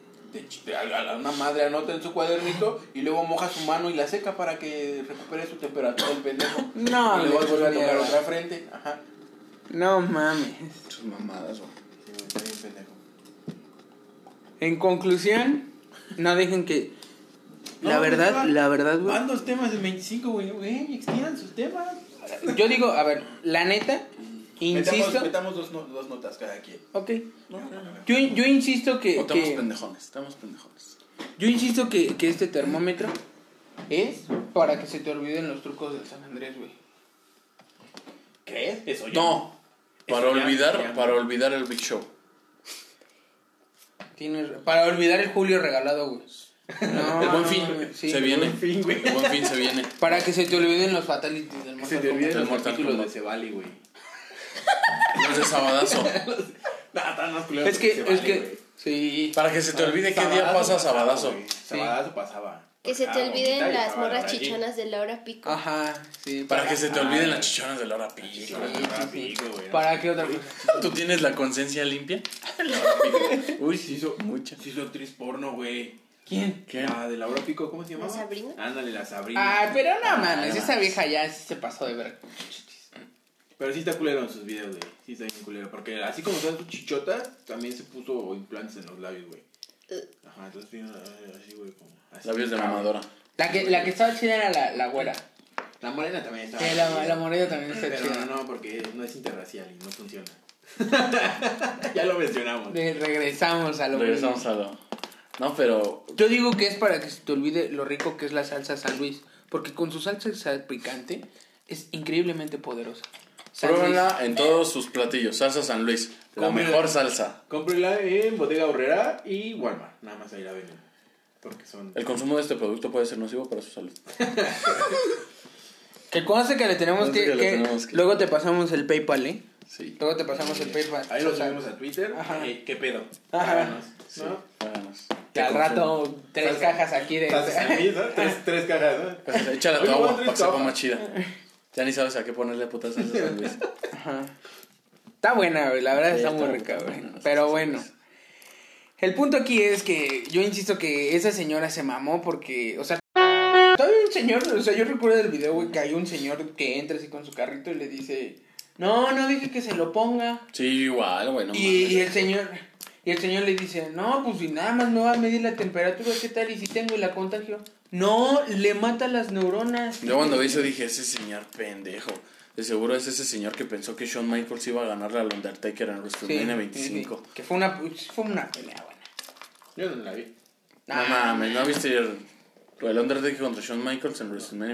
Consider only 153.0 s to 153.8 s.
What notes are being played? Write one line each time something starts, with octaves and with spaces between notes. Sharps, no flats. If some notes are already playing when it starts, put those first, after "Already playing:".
A#2 F3 F#4
F#4